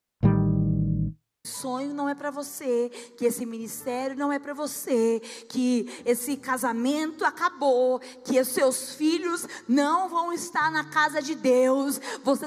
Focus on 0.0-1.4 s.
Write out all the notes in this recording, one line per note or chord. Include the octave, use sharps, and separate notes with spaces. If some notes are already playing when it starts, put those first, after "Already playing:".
A1 A2 D#3 G3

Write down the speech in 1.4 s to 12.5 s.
sonho não é para você, que esse ministério não é para você, que esse casamento acabou, que os seus filhos não vão estar na casa de Deus. Você